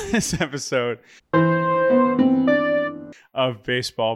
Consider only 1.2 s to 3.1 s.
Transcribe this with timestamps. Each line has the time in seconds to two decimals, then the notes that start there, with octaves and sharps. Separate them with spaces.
1.33 E3 C5
1.90 B3
2.19 C4
2.47 D4 D5